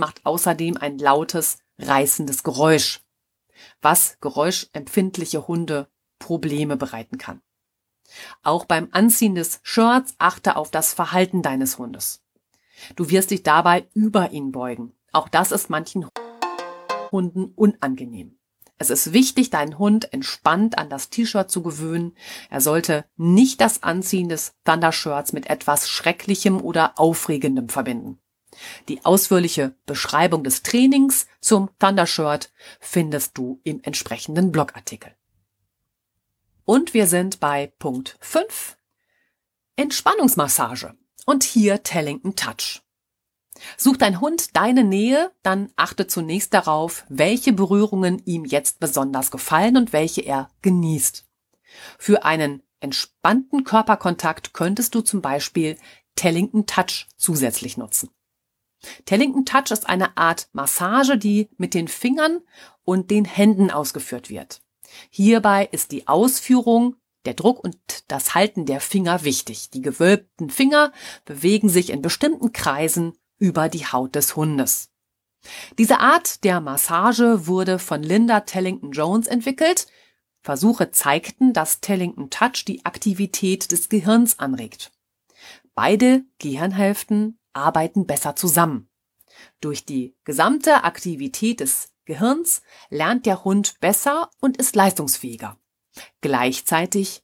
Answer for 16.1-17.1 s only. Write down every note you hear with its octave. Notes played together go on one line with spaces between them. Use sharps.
A#3
F4 A5
F3
F3 G#3 C5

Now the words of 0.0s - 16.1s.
macht außerdem ein lautes, reißendes Geräusch, was geräuschempfindliche Hunde Probleme bereiten kann. Auch beim Anziehen des Shirts achte auf das Verhalten deines Hundes. Du wirst dich dabei über ihn beugen. Auch das ist manchen